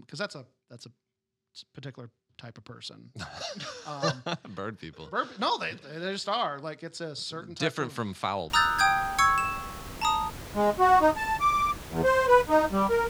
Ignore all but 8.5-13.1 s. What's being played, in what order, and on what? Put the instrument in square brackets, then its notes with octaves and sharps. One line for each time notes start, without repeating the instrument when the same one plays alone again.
[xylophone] A#5 D#6 E6 F#6 G6 A6
G5 D#6 G6 G#6
C#6 E6 G#6 C#7
E7
A5 A#5 D#6
[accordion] G#3
F#4
D#4
A5
D6
E2
C5
B4
D#4
G3
A#4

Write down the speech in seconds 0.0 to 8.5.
because that's a that's a particular type of person um Bird people. bird no they they just are like it's a certain type Different of- from foul